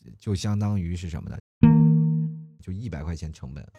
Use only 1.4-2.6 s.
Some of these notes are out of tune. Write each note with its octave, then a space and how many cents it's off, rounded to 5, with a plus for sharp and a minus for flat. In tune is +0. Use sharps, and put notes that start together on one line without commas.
D#3 +40 A#3 -25